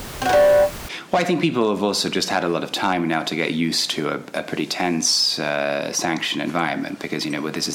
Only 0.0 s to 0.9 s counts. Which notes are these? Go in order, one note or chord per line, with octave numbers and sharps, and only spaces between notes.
E3 G3 C4 F#4